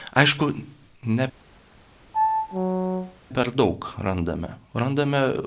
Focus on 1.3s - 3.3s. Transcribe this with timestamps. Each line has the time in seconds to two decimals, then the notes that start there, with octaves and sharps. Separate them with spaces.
2.16 A5
2.53 F#3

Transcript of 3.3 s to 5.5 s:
per daug randame. Randame,